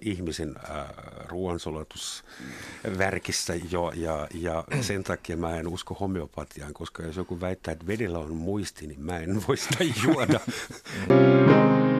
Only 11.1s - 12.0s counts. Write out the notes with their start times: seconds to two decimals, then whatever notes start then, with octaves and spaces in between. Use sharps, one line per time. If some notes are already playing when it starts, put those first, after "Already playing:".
Already playing: C3 G3 C#4 F4
11.46 D#3 G#3 C4 D#4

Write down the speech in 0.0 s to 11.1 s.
ihmisen äh, ruoansulatusvärkissä jo, ja, ja sen takia mä en usko homeopatiaan, koska jos joku väittää, että vedellä on muisti, niin mä en voi sitä juoda